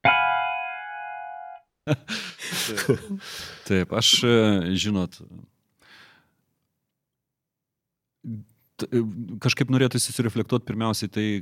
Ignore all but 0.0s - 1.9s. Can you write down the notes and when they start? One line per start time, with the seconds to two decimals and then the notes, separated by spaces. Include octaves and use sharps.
0.05 F5 F#5 G#5 B5 F6